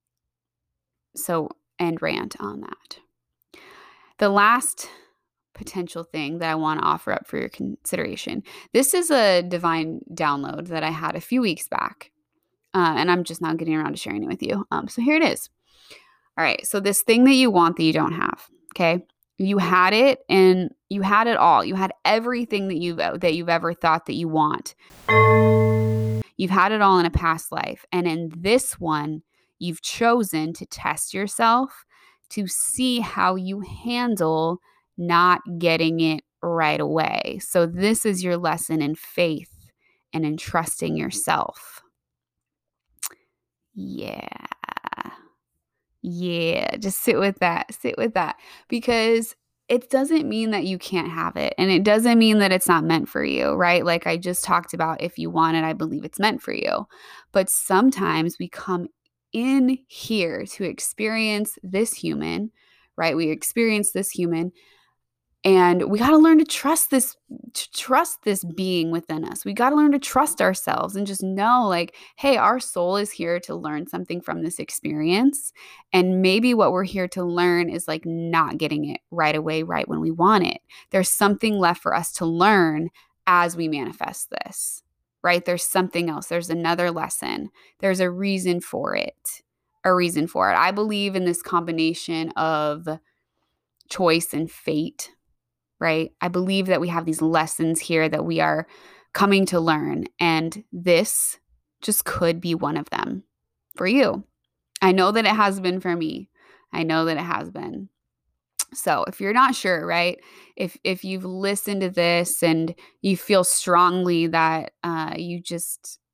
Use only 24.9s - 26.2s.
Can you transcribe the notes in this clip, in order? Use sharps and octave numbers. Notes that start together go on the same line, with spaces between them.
A2 A3 A4 D#5